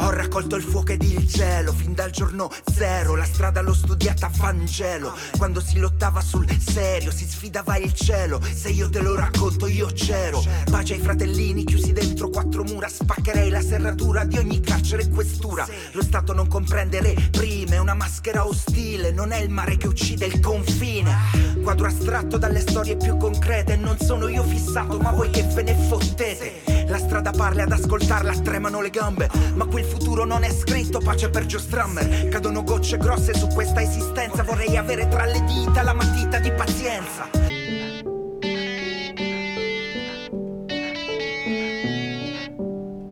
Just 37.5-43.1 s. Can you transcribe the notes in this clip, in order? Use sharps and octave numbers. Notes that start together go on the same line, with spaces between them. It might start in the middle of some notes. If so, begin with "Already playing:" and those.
Already playing: C#3 D4
A3
G4
G3 D4
C#4
B3
C#4 F#4
G3 D4
A4
B3
G3
D4 F#4
E4
A4
C#4
A3
B2
D4
G3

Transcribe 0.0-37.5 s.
Ho raccolto il fuoco ed il cielo fin dal giorno zero. La strada l'ho studiata a Vangelo. Quando si lottava sul serio, si sfidava il cielo. Se io te lo racconto, io c'ero. Pace ai fratellini chiusi dentro quattro mura. Spaccherei la serratura di ogni carcere e questura. Lo Stato non comprende le prime, una maschera ostile. Non è il mare che uccide il confine. Quadro astratto dalle storie più concrete. Non sono io fissato ma voi che ve ne fottete? La strada parla ad ascoltarla, tremano le gambe. Ma quel futuro non è scritto, pace per Joe Strammer. Cadono gocce grosse su questa esistenza. Vorrei avere tra le dita la matita di pazienza.